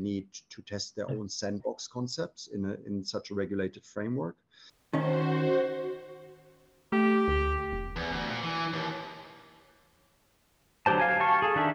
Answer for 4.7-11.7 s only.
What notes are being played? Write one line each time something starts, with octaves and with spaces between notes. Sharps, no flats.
D#3 C#4 F#4 C5
A3 G4
D2
E1
E2
D2
A#2
E3
D#2
D3 F#3 G4 C5 A5
F5 G#5
G4 F5 A5 C#6
G#4 A4
D#3 D4 G4 E5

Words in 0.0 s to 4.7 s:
need to test their own sandbox concepts in a, in such a regulated framework.